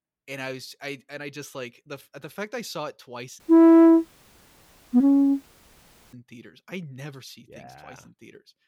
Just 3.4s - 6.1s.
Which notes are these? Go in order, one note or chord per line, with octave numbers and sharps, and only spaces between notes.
E4
B3
C#4